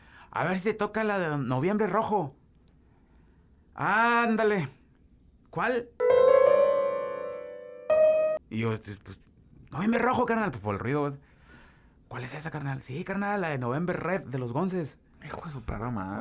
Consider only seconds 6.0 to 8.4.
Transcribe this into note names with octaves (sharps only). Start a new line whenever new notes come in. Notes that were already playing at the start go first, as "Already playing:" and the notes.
Already playing: A4 B4
C5
C#5
D5
D#5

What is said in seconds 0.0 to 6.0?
A ver si te toca la de Noviembre Rojo. Ándale. ¿Cuál?